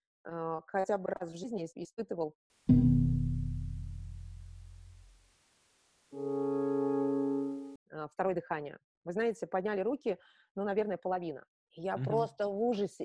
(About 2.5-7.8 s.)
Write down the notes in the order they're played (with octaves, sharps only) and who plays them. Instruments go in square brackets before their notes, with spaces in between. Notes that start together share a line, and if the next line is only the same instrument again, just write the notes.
[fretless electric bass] F1 B2 D#3 B3
[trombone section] C#3 C#4 G#4 A4